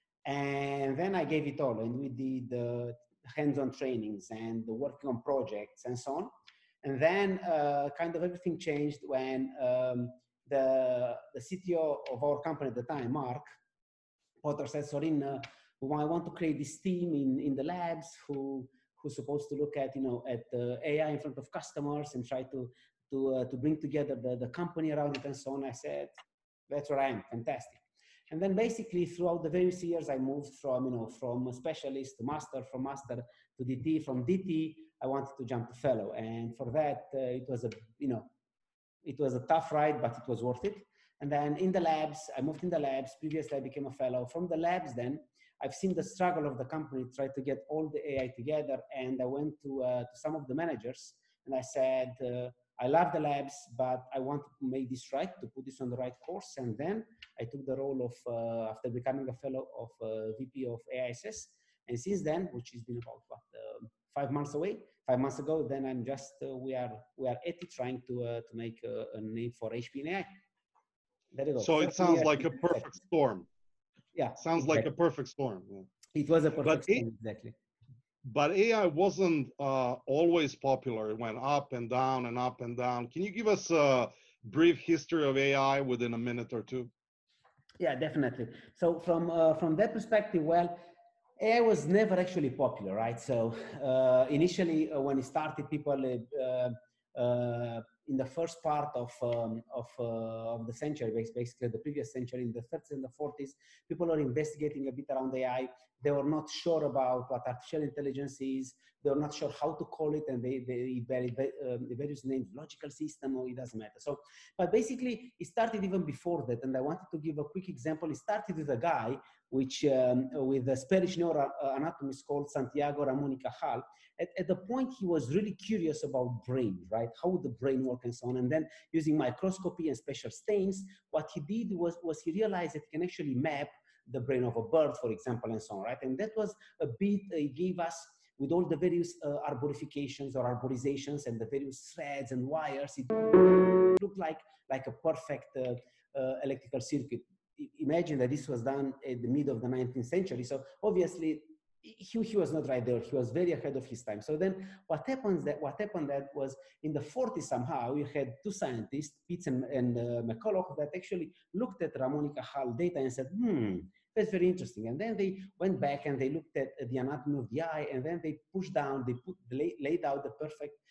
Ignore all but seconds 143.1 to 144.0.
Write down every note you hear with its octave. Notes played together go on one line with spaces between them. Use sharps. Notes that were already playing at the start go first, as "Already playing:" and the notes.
Already playing: A3
F#3